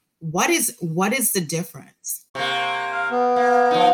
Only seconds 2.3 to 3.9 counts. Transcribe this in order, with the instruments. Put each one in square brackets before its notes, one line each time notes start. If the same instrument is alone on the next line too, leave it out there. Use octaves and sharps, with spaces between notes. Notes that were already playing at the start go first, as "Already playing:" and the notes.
[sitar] C3 A#3 [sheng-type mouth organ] C#6
[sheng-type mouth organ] F5
B3
[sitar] A#3
F3 D#4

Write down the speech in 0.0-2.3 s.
what is what is the difference?